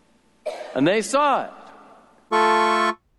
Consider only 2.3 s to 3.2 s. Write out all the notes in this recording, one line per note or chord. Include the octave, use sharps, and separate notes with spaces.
A3 F4 A4 C#6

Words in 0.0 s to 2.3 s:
And they saw it.